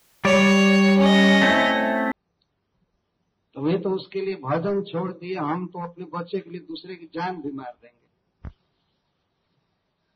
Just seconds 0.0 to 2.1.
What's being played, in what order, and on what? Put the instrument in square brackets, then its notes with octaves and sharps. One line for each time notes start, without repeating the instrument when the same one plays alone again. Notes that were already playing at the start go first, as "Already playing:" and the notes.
[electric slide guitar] G3 D5 [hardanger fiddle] C#5
[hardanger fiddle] C#4 D#5
[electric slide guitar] A3 C4 E4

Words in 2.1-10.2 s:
तो वे तो उसके लिए भजन छोड़ दिए, हम तो अपने बच्चे के लिए दूसरे की जान भी मार देंगे।